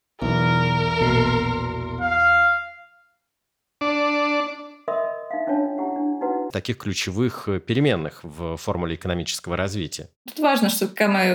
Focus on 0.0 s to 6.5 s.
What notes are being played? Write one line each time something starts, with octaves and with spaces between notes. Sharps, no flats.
B1 E2 A#4
A#1 B2 C6
F5
D4
A#4 D#5 E5 B5 C6 D#6
D#4 E5 F5
C#4 D4 F4 C#5 A5
E4 G4 F#5
D4
D#4 E4 F#4 B4 F#5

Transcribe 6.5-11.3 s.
таких ключевых переменных в формуле экономического развития. Тут важно, что когда мы